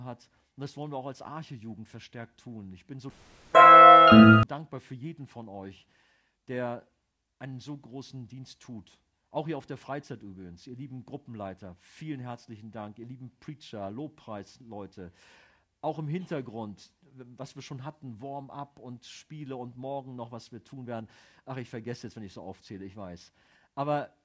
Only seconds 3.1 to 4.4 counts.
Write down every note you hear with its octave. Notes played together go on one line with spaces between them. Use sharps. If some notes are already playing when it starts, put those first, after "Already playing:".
E3 C5 E5 F5
A2 D#6 F6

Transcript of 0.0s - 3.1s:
hat. Und das wollen wir auch als Archejugend verstärkt tun. Ich bin so